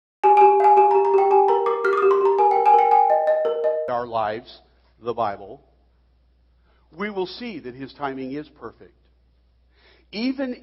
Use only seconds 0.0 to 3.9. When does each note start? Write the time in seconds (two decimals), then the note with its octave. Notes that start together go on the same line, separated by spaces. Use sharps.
0.24 G4 G#5
0.37 G#5
0.41 G4
0.60 F5 G#5
0.77 G4 G#5
0.91 A#5
0.95 G4
1.05 A#5
1.14 G4 G5
1.31 G4 G#5
1.48 A#4 A#5
1.66 A#4 D6
1.84 G4 F6
1.93 D6
1.97 D#6
2.02 G4
2.11 C6
2.21 G4 A#5
2.39 A#4 G#5
2.51 G5
2.56 A#4
2.66 G#5
2.74 A#4 G5
2.91 G5 G#5
3.10 D#5
3.27 D#5
3.45 A#4
3.64 D#5